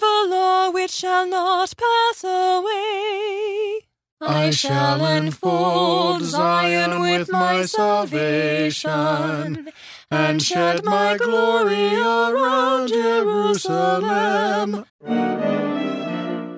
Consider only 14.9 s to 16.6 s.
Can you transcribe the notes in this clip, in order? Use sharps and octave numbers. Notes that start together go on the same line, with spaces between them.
D3 F#3 A#3 D#4 F#5
D#3 G#3 B3 D4 D#5
D#3 G3 C4 E5
F3 A#3 D4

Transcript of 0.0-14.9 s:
a law which shall not pass away. I shall enfold Zion with my salvation, and shed my glory around Jerusalem.